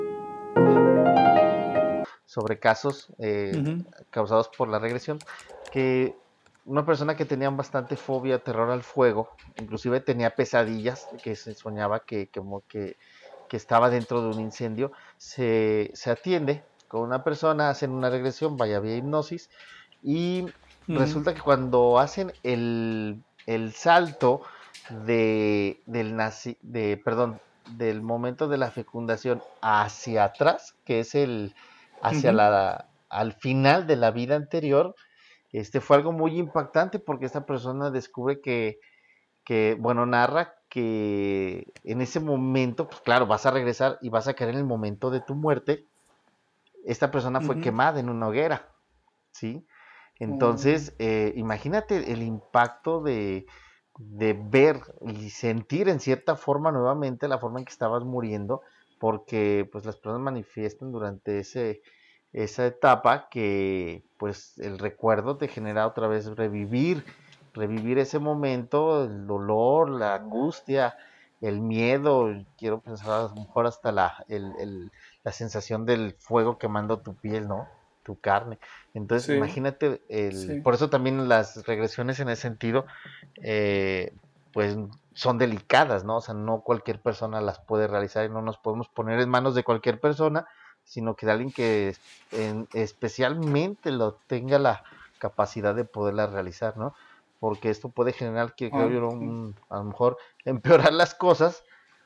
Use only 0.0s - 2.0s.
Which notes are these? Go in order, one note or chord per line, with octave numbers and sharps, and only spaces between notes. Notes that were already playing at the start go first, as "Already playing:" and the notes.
Already playing: G#4
C3 F3 C4 A#4
G#4
A#4
C5
D#5
F5
G5
F5
D#5
D#5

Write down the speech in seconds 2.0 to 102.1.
sobre casos eh, causados por la regresión, que una persona que tenía bastante fobia, terror al fuego, inclusive tenía pesadillas, que se soñaba que, como que, que estaba dentro de un incendio, se, se atiende con una persona, hacen una regresión, vaya vía hipnosis, y resulta que cuando hacen el, salto de, del nazi, de, perdón, del momento de la fecundación hacia atrás, que es el hacia la al final de la vida anterior, este fue algo muy impactante porque esta persona descubre que, que bueno, narra que en ese momento, pues claro, vas a regresar y vas a caer en el momento de tu muerte. Esta persona fue quemada en una hoguera, ¿sí? Entonces, eh, imagínate el impacto de, ver y sentir en cierta forma nuevamente la forma en que estabas muriendo, porque pues las personas manifiestan durante ese, esa etapa que pues el recuerdo te genera otra vez revivir, revivir ese momento, el dolor, la angustia, el miedo, quiero pensar a lo mejor hasta la, la sensación del fuego quemando tu piel, ¿no? Tu carne. Entonces, imagínate, el, por eso también las regresiones en ese sentido, eh, pues son delicadas, ¿no? O sea, no cualquier persona las puede realizar y no nos podemos poner en manos de cualquier persona, sino que de alguien que especialmente lo tenga la capacidad de poderla realizar, ¿no? Porque esto puede generar que creo yo, a lo mejor empeorar las cosas